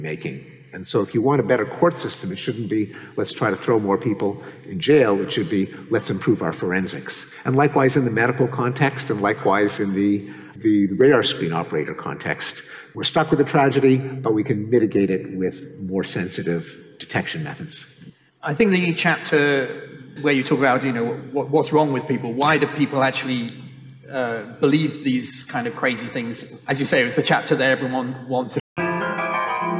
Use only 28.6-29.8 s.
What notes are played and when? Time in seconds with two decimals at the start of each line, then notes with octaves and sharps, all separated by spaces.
28.78 F3 E4 G4 A4
29.00 F#3 G#3 C5 F6
29.18 E4 G#4 E5 G5 D6
29.33 D#5 F#5 G5 A5 C6
29.47 A#4 G5 B5 C6 D#6
29.61 F3 G#3 E4